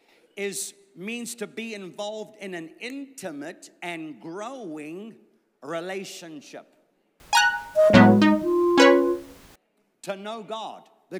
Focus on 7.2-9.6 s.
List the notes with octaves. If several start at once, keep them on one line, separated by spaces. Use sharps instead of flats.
G#5 A#5 F#6
D#5
A2 F#3 G#3 B3
D#4
F4
C#4 B4 C#5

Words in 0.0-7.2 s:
is means to be involved in an intimate and growing relationship.